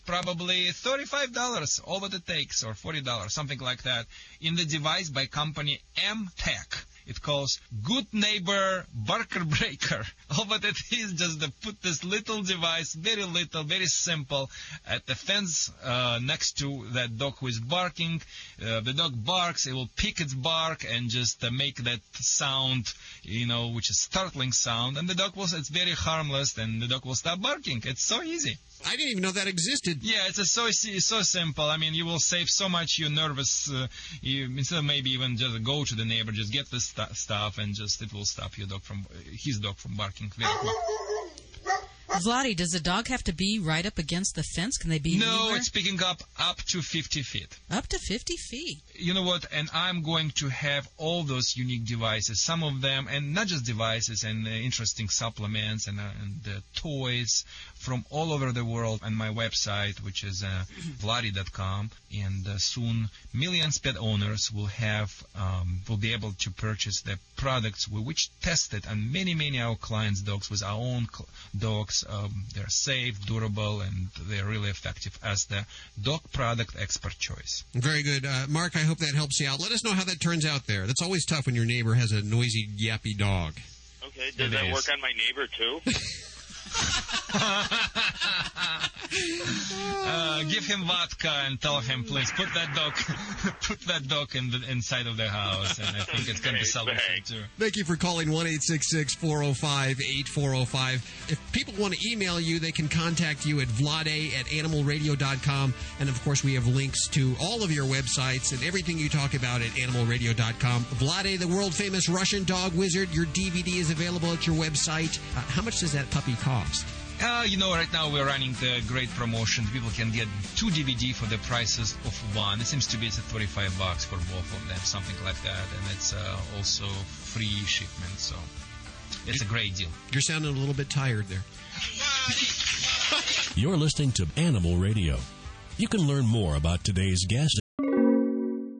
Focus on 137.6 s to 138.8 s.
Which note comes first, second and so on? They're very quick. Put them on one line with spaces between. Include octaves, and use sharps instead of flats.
C#4 C5 A#4 F#4 A#3